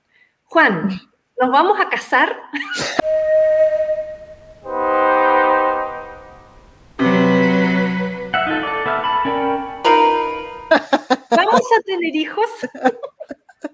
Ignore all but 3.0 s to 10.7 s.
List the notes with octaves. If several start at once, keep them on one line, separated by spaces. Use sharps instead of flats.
D#5
B3 D#4 G4 B4 C5
C3 F#3 B4
E5 F#5
D#4 F4 A4
A4 D5
B3 A4 E5 F6
A5 B5
C#4 A#4 D5 G5
D#4 F4 A#4 B4